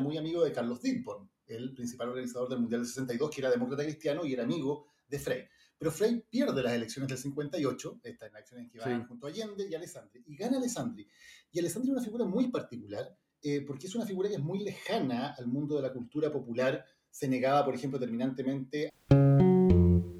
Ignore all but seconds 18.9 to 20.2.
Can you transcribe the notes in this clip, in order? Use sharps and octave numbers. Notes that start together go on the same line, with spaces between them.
C#3
F#3
F2